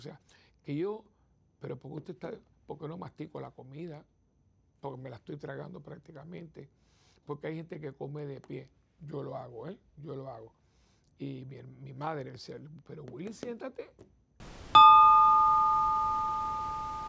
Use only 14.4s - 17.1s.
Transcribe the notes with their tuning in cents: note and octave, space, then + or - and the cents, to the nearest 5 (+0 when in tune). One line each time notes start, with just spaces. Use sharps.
A5 -15 D#6 -35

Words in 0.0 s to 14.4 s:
O sea, que yo, pero porque usted está, porque no mastico la comida, porque me la estoy tragando prácticamente, porque hay gente que come de pie. Yo lo hago, ¿eh? Yo lo hago. Y mi, madre decía, pero Willy, siéntate,